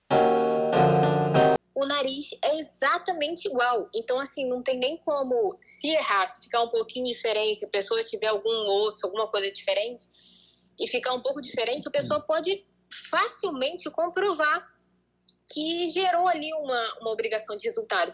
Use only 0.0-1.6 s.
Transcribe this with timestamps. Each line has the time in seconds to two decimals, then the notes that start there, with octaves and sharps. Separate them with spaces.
0.11 D#2 D#3 F#3 C#4
0.73 F#2 D3 F3 D4
1.03 D4
1.35 C3 D#3 F#3 D#4